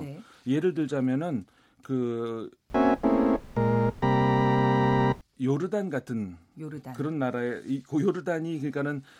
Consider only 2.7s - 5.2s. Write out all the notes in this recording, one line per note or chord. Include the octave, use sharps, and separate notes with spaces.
A#3 C4 C#4 F#4 E5 G#5
A3 A#3 C4 C#4 E4 G#4
A#2 G#3 A#4
C3 G3 A#3 G4 A#5 B5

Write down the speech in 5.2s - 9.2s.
요르단 같은 요르단. 그런 나라에 이 요르단이 그러니까는